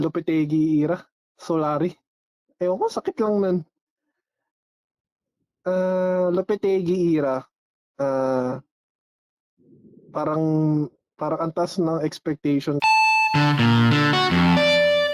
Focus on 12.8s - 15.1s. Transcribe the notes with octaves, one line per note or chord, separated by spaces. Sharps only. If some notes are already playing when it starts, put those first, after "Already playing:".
A5
D3
A#2
D3
F#4
F2
D5